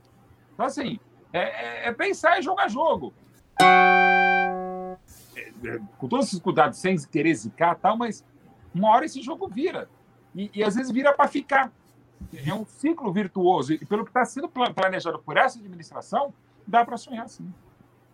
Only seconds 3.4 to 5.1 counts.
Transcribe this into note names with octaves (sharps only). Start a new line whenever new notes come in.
F#3 F#5 G5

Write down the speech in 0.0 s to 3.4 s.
Então, assim, é, é, é pensar e jogar jogo.